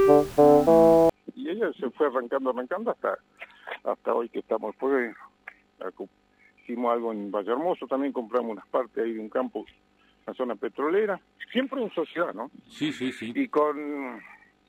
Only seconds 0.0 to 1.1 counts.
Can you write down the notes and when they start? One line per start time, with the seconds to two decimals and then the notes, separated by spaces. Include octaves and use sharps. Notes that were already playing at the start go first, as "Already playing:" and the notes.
Already playing: G4
0.08 D3
0.38 D3 C4
0.67 E3 A3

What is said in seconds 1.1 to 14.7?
y ella se fue arrancando, arrancando hasta hasta hoy que estamos después hicimos algo en Valle Hermoso, también compramos unas partes ahí de un campo, la zona petrolera, siempre en sociedad, ¿no? Sí, sí, sí. Y con